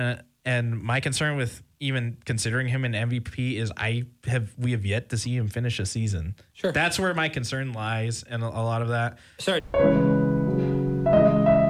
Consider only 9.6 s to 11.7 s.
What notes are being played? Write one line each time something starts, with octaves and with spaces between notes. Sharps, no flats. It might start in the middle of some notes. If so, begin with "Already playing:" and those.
C#5
C#3 E3 G#3 B4
C#3 F#3
E5
C#3 E3 G#3 D#5
E5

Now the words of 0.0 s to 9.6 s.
and and my concern with even considering him an MVP is I have we have yet to see him finish a season. Sure. That's where my concern lies and a, a lot of that. Sorry,